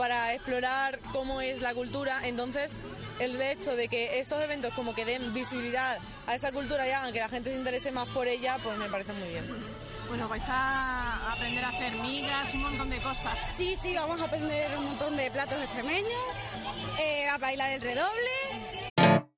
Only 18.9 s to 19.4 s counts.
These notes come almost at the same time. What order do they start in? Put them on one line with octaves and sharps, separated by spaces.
F3 D3 A2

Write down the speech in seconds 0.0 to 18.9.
para explorar cómo es la cultura. Entonces, el hecho de que estos eventos como que den visibilidad a esa cultura y hagan que la gente se interese más por ella, pues me parece muy bien. Bueno, vais a aprender a hacer migas, un montón de cosas. Sí, sí, vamos a aprender un montón de platos extremeños, eh, a bailar el redoble